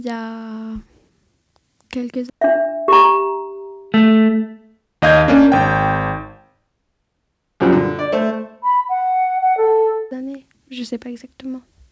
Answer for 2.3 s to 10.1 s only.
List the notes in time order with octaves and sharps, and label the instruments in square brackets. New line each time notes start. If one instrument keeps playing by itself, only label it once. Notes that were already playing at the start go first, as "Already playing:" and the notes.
[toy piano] D4 E5
G4 A#5
[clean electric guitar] A3
[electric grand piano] D#2 D#5 F5 G6 G#6
A#3 C#4 D4
G#1 G5
[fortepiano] F#2 A#2 F3 G3
D3
D5
A3 C5
[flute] B5
F#5
F#5
A4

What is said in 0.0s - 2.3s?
y a quelques